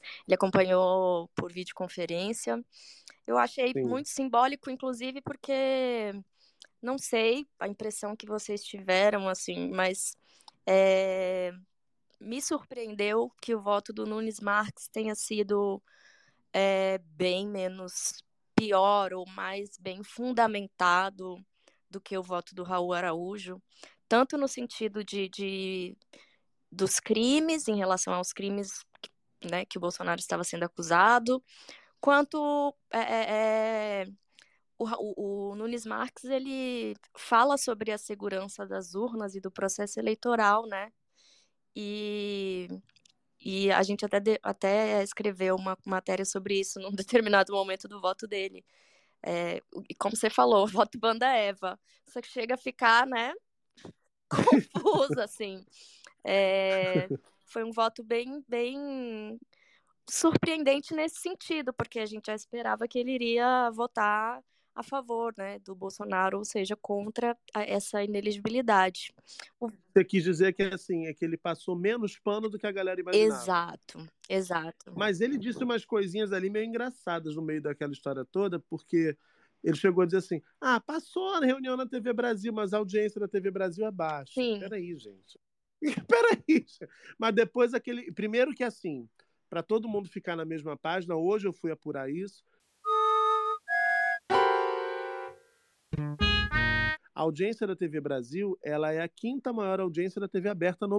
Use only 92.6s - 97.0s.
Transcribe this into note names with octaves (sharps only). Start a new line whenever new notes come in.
A4 D#6
F5 F#5 G#6
F#4 G4 A4 A#4 C5 B5
D3 D#3
A#1 D#2 G#3 G#4
F#1 A#2 D#4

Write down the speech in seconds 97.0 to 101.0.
A audiência da TV Brasil, ela é a quinta maior audiência da TV aberta no